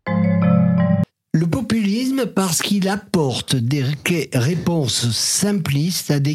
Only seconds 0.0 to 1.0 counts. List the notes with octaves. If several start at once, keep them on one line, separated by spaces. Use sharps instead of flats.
G#2 F3 G#3 C5
C#5
C3 F3 G#3 D5
G#2 E3 G3 D5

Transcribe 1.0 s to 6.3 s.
Le populisme parce qu'il apporte des ré- réponses simplistes à des